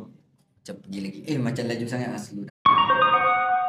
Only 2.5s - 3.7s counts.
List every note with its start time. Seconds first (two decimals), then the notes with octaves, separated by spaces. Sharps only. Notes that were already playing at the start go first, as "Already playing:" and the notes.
2.66 C#6
2.78 A#5
2.90 C5
3.02 D#6
3.14 F#5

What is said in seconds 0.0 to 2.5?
Macam pergi lagi Eh macam laju sangat lah slow